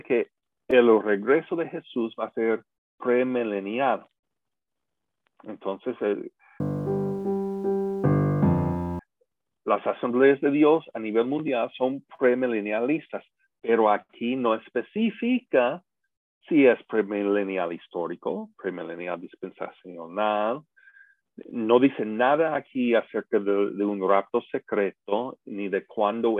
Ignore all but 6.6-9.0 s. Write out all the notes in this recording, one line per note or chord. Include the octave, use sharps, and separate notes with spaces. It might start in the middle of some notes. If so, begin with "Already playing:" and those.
Already playing: G1
G3
G3
G3
G1
F2